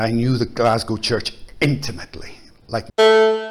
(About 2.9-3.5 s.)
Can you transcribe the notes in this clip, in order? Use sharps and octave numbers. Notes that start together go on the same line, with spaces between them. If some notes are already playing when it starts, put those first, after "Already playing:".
A3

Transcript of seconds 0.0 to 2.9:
I knew the Glasgow church intimately, like